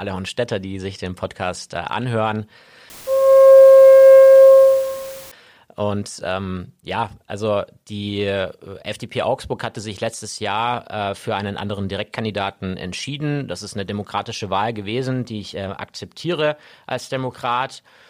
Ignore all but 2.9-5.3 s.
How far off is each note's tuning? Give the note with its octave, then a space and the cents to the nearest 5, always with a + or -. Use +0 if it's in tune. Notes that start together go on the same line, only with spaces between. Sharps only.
C5 +40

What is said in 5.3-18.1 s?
Und ähm, ja, also die äh, FDP Augsburg hatte sich letztes Jahr äh, für einen anderen Direktkandidaten entschieden. Das ist eine demokratische Wahl gewesen, die ich äh, akzeptiere als Demokrat.